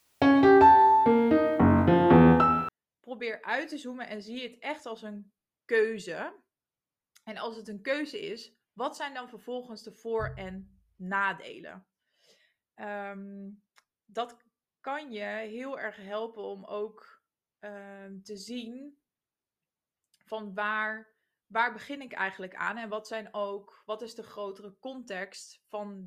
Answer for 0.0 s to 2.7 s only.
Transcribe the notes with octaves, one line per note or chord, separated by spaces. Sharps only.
C#4
G4
A5
A#3
D#4
F#1
F3
E2
E6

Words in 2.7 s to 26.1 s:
Probeer uit te zoomen en zie het echt als een keuze. En als het een keuze is, wat zijn dan vervolgens de voor- en nadelen? Um, dat kan je heel erg helpen om ook um, te zien van waar, waar begin ik eigenlijk aan en wat zijn ook, wat is de grotere context van